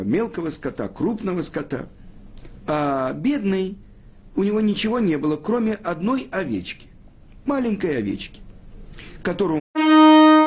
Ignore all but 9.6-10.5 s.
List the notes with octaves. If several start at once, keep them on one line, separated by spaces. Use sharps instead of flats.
D#4